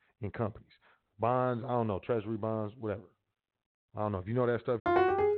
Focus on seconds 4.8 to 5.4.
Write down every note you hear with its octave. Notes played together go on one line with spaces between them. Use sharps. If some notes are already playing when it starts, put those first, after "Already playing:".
F4
F#4
G4
G#4